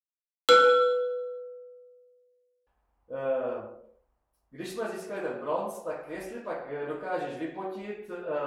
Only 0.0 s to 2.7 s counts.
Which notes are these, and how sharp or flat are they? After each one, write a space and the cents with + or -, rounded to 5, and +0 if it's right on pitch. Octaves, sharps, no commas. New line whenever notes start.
B4 +0 E6 +35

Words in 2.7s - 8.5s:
uh, když jsme získali ten bronz, tak jestli pak dokážeš vypotit uh,